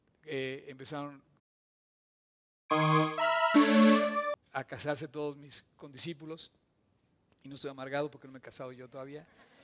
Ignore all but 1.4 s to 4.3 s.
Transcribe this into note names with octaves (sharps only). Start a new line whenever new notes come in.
D#3 C6 C#6 D#6 G#6 D7
E5 A#5 B5 F6
A3 D4 C#5
D5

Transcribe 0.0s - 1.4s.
eh, empezaron